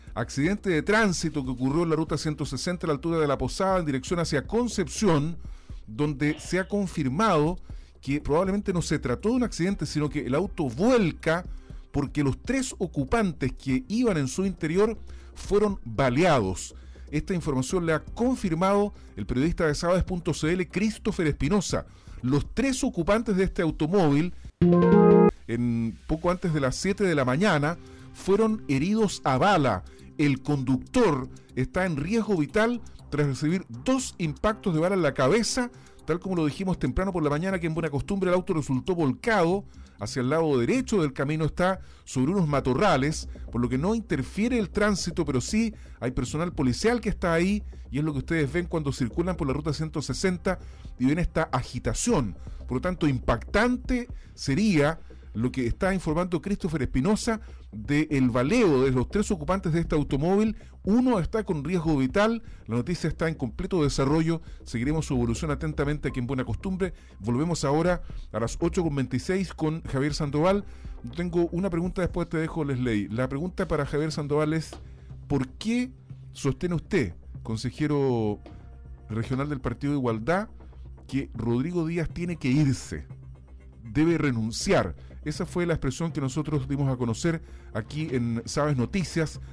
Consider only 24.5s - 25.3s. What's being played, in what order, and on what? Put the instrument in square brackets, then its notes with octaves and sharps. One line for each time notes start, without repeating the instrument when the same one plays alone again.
[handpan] F3 F4
C5
A#4
G#3 G#4
G#4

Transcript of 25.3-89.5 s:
en poco antes de las 7 de la mañana, fueron heridos a bala. El conductor está en riesgo vital tras recibir dos impactos de bala en la cabeza Tal como lo dijimos temprano por la mañana, que en buena costumbre el auto resultó volcado hacia el lado derecho del camino, está sobre unos matorrales, por lo que no interfiere el tránsito, pero sí hay personal policial que está ahí y es lo que ustedes ven cuando circulan por la ruta 160 y ven esta agitación. Por lo tanto, impactante sería lo que está informando Christopher Espinosa del el baleo de los tres ocupantes de este automóvil. Uno está con riesgo vital, la noticia está en completo desarrollo, seguiremos su evolución atentamente aquí en Buena Costumbre. Volvemos ahora a las 8.26 con Javier Sandoval. Tengo una pregunta, después te dejo Leslie. La pregunta para Javier Sandoval es, ¿por qué sostiene usted, consejero regional del Partido de Igualdad, que Rodrigo Díaz tiene que irse? debe renunciar. Esa fue la expresión que nosotros dimos a conocer aquí en Sabes Noticias